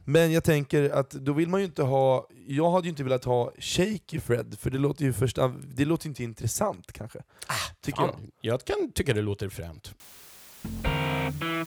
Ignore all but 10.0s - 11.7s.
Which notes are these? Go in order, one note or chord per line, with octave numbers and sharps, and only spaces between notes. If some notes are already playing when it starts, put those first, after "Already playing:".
F1
E2 D3 C4 A#4
E3